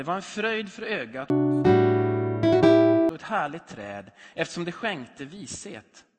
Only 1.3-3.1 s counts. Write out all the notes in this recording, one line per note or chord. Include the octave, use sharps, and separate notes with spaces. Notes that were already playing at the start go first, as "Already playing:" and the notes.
Already playing: C3 D4 F#4
A2 G3 D4 F#4
E4
F#4
E4 G4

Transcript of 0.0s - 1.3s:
var en fröjd för ögat